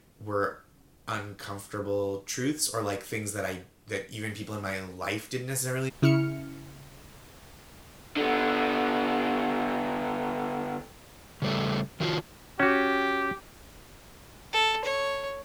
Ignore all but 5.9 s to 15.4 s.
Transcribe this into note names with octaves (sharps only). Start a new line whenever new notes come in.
C#3 E4 F6 C#7
D3 B3
C#3 G3 A3
D#3 F3 F4 F#4
C#4 F#4 G4
A4
C#5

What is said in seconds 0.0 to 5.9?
were uncomfortable truths or like things that I that even people in my life didn't necessarily